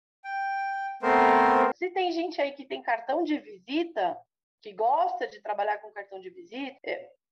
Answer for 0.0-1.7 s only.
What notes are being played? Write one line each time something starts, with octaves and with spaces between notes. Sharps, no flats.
G5
A3 B3 C4 A#4 C5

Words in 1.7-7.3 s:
Se tem gente aí que tem cartão de visita, que gosta de trabalhar com cartão de visita, é,